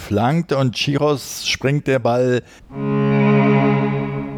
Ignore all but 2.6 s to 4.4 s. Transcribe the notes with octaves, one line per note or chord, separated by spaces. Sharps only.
C#3 G#3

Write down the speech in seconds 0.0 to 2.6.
flankt und Chiros springt der Ball